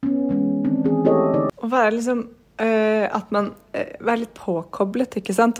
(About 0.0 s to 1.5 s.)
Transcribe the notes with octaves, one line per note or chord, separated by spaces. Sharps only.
B3 C#4
E3 G#3 C#4
D#3 C4 D4
E3 C4 G#4
A3 E4 G4 A4 C#5 D#5
D3 D#4 D5